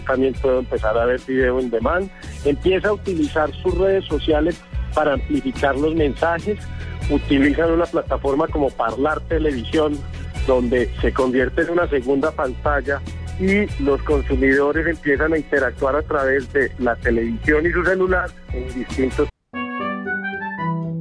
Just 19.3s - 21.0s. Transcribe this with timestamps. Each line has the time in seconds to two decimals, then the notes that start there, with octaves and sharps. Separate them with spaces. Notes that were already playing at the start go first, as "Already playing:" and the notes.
19.53 B3 C#5
19.68 C#5
19.79 G3 D5
20.06 G3 F#5
20.23 G5
20.33 G3
20.41 A5
20.58 E3 B5
20.84 E3